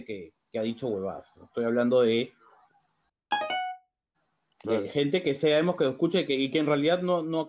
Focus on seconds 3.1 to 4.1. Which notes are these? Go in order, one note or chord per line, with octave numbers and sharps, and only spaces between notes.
G#5
D#5
F#5